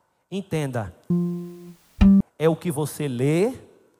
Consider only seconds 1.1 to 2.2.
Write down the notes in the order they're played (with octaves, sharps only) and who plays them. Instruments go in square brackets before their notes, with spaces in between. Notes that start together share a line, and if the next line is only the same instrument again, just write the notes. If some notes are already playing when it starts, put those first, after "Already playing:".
Already playing: [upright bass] F3
G3